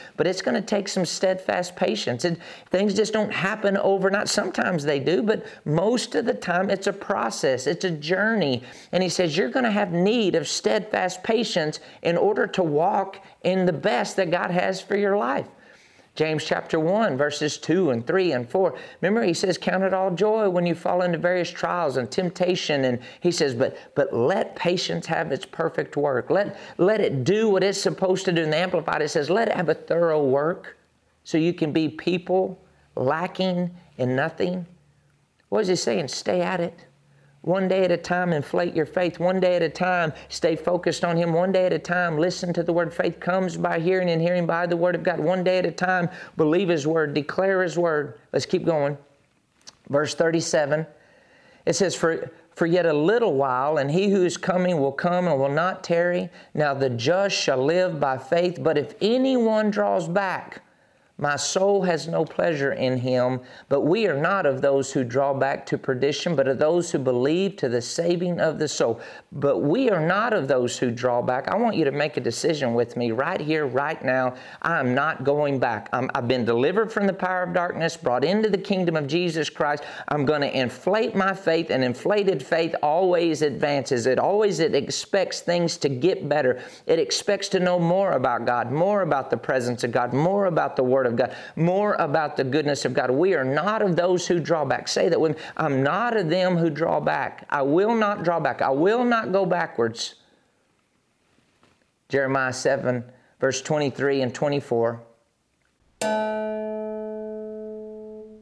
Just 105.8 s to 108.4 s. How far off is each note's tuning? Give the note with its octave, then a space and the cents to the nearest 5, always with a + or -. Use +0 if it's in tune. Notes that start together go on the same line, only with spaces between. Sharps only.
A3 -35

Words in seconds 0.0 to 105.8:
But it's going to take some steadfast patience. And things just don't happen overnight. Sometimes they do, but most of the time it's a process, it's a journey. And He says, You're going to have need of steadfast patience in order to walk in the best that God has for your life. James chapter 1, verses 2 and 3 and 4. Remember, he says, Count it all joy when you fall into various trials and temptation. And he says, But but let patience have its perfect work. Let, let it do what it's supposed to do. In the Amplified, it says, Let it have a thorough work so you can be people lacking in nothing. What is he saying? Stay at it. One day at a time, inflate your faith. One day at a time, stay focused on Him. One day at a time, listen to the Word. Faith comes by hearing and hearing by the Word of God. One day at a time, believe His Word, declare His Word. Let's keep going. Verse 37, it says, For, for yet a little while, and He who is coming will come and will not tarry. Now the just shall live by faith. But if anyone draws back, My soul has no pleasure in him, but we are not of those who draw back to perdition, but of those who believe to the saving of the soul. But we are not of those who draw back. I want you to make a decision with me right here, right now. I am not going back. i have been delivered from the power of darkness, brought into the kingdom of Jesus Christ. I'm going to inflate my faith, and inflated faith always advances. It always it expects things to get better. It expects to know more about God, more about the presence of God, more about the Word of God, more about the goodness of God. We are not of those who draw back. Say that me. I'm not of them who draw back. I will not draw back. I will not go backwards. Jeremiah 7, verse 23 and 24.